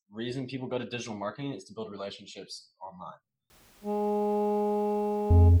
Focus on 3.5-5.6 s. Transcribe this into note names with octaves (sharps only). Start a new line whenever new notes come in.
G#3
F2